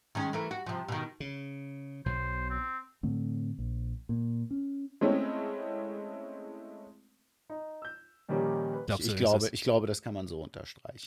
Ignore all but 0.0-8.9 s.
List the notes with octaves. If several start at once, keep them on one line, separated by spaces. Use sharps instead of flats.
D#3 G#3 C#4
E3 A3 A#4
F#4
C3 F3
B2 D#3
C#3
B1 B2 F#3 C5
C4
A2 D3 A3 C4
A#1
A#2
C#4
G#3 A3 C4 C#4 E4
D#4
E6 G6
A#2 D#3 F3 G3 C#4 G4
B4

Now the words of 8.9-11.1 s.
Ja, ich, glaub, so ich, glaube, ich glaube, das kann man so unterstreichen.